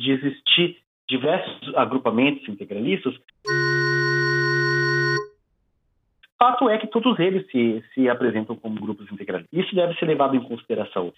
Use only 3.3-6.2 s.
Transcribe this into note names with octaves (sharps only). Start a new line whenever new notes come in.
C#3 F4 F#6 A#6